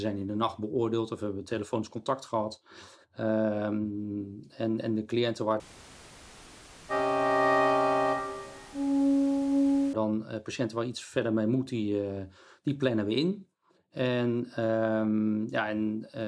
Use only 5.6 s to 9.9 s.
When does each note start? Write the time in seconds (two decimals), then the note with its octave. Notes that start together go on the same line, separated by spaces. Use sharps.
6.90 C3 C#4 G4 D#5
8.76 C#4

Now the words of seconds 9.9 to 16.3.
dan, uh, patiënten waar iets verder mee moet, die, uh, die plannen we in. En, um, ja, en